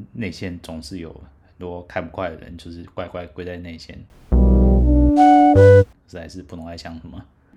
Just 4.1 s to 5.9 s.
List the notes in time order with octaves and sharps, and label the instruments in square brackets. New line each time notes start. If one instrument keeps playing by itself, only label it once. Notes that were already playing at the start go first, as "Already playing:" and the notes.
[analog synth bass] B1 [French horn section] D#3 F3 G3
[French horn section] D4
[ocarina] F#5
[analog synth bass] G2 [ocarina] B4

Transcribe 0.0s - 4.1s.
内线总是有很多开不快的人，就是乖乖归在内线，